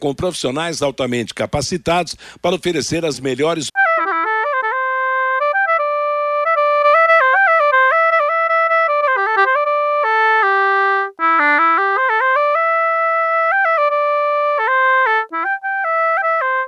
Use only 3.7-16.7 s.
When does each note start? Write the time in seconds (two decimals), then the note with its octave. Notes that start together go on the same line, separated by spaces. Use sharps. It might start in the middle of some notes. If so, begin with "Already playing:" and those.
3.77 G5
3.86 E5
3.99 E4
4.06 G4
4.12 E4
4.25 A4
4.44 D5
4.53 C5
4.63 A4
4.72 C5
5.40 D5
5.54 G5
5.67 E5
5.79 D5
6.45 E5
6.56 D5
6.83 D5
6.94 E5
7.08 E5
7.21 C5
7.35 G5
7.48 E5
7.60 D5
7.72 C5
7.92 E5
8.11 E5
8.20 D5
8.29 E5
8.49 E5
8.69 E5
8.88 D5
9.02 D5
9.08 C5
9.17 G4
9.27 A4
9.37 G4
9.46 C5
9.56 D5
9.66 D5
10.04 A4
10.43 G4
11.21 E4
11.39 D4
11.59 E4
11.78 G4
11.97 C5
12.09 A4
12.21 C5
12.36 D5
12.55 E5
13.52 G5
13.65 E5
13.78 D5
13.91 D5
14.59 A4
14.68 C5
15.07 A4
15.32 E4
15.45 G5
15.64 G5
15.84 E5
16.17 G5
16.23 E5
16.42 C5